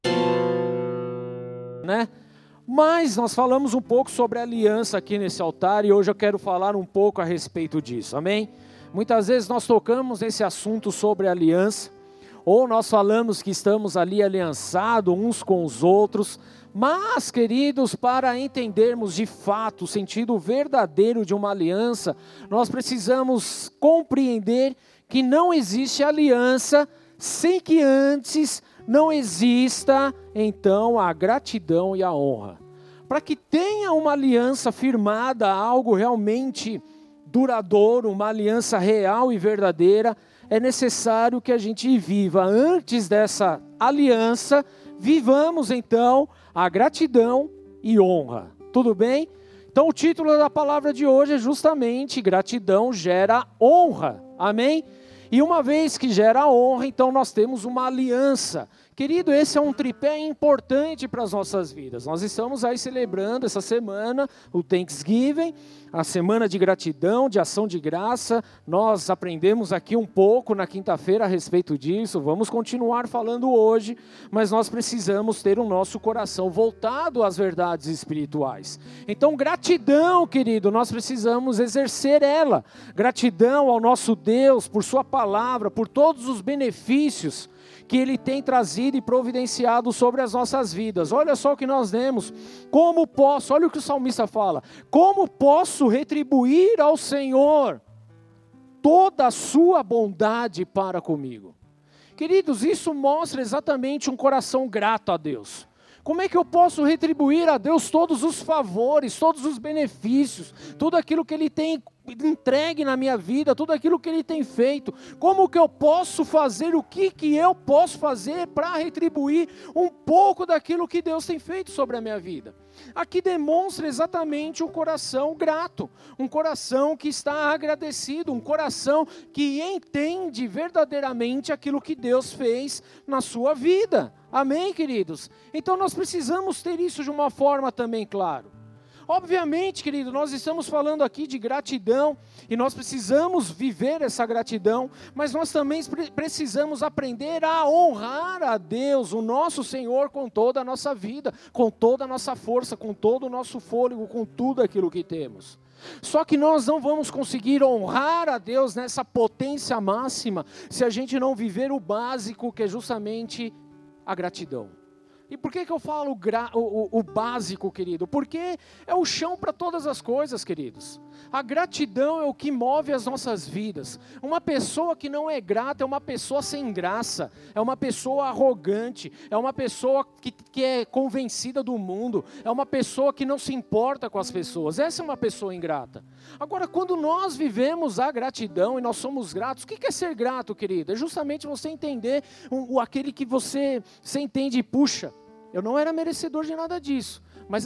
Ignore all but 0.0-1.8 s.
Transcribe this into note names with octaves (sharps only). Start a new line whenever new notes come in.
B2 F3 A5 C6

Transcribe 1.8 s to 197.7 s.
né? Mas nós falamos um pouco sobre aliança aqui nesse altar e hoje eu quero falar um pouco a respeito disso. Amém? Muitas vezes nós tocamos nesse assunto sobre aliança ou nós falamos que estamos ali aliançados uns com os outros, mas, queridos, para entendermos de fato o sentido verdadeiro de uma aliança, nós precisamos compreender que não existe aliança sem que antes não exista, então, a gratidão e a honra. Para que tenha uma aliança firmada, algo realmente duradouro, uma aliança real e verdadeira, é necessário que a gente viva antes dessa aliança, vivamos então a gratidão e honra. Tudo bem? Então o título da palavra de hoje é justamente gratidão gera honra. Amém? E uma vez que gera honra, então nós temos uma aliança Querido, esse é um tripé importante para as nossas vidas. Nós estamos aí celebrando essa semana o Thanksgiving, a semana de gratidão, de ação de graça. Nós aprendemos aqui um pouco na quinta-feira a respeito disso. Vamos continuar falando hoje, mas nós precisamos ter o nosso coração voltado às verdades espirituais. Então, gratidão, querido, nós precisamos exercer ela. Gratidão ao nosso Deus por Sua palavra, por todos os benefícios que Ele tem trazido e providenciado sobre as nossas vidas. Olha só o que nós lemos. Como posso, olha o que o salmista fala: como posso retribuir ao Senhor toda a sua bondade para comigo? Queridos, isso mostra exatamente um coração grato a Deus. Como é que eu posso retribuir a Deus todos os favores, todos os benefícios, tudo aquilo que Ele tem entregue na minha vida, tudo aquilo que Ele tem feito. Como que eu posso fazer, o que, que eu posso fazer para retribuir um pouco daquilo que Deus tem feito sobre a minha vida? Aqui demonstra exatamente o um coração grato, um coração que está agradecido, um coração que entende verdadeiramente aquilo que Deus fez na sua vida. Amém, queridos? Então nós precisamos ter isso de uma forma também claro. Obviamente, querido, nós estamos falando aqui de gratidão e nós precisamos viver essa gratidão, mas nós também precisamos aprender a honrar a Deus, o nosso Senhor, com toda a nossa vida, com toda a nossa força, com todo o nosso fôlego, com tudo aquilo que temos. Só que nós não vamos conseguir honrar a Deus nessa potência máxima se a gente não viver o básico, que é justamente a gratidão. E por que, que eu falo o, o, o básico, querido? Porque é o chão para todas as coisas, queridos. A gratidão é o que move as nossas vidas. Uma pessoa que não é grata é uma pessoa sem graça, é uma pessoa arrogante, é uma pessoa que, que é convencida do mundo, é uma pessoa que não se importa com as pessoas. Essa é uma pessoa ingrata. Agora, quando nós vivemos a gratidão e nós somos gratos, o que é ser grato, querido? É justamente você entender o, aquele que você, você entende e puxa. Eu não era merecedor de nada disso, mas